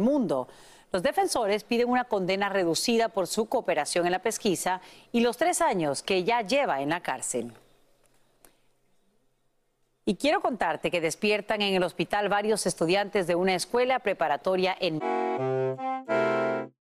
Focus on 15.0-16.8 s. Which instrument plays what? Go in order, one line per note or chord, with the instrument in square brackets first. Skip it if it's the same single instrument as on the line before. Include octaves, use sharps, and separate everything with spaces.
[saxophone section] A#3 C#4 E4 F#4
C3
C4
C3 A3 C4 E4 F#4 A#4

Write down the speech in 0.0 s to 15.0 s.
Mundo. Los defensores piden una condena reducida por su cooperación en la pesquisa y los tres años que ya lleva en la cárcel. Y quiero contarte que despiertan en el hospital varios estudiantes de una escuela preparatoria en